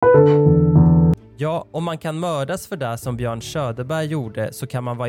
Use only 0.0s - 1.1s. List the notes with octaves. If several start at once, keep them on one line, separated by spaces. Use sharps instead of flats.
B4
D3 A4
E2
E2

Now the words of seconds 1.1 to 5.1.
Ja, om man kan mördas för det som Björn Söderberg gjorde så kan man vara